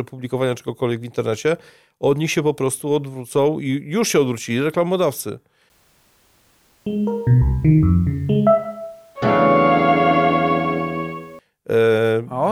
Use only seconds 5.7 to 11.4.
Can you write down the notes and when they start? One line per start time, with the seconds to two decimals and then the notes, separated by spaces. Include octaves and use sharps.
6.86 G#3
7.07 A#4
7.27 B2
7.41 C2
7.65 D#3
7.83 F2
8.07 C#3
8.29 G#3
8.47 E5
9.22 E2 C#3 F#3 A3 D4 C#5 F5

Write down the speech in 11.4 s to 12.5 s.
E,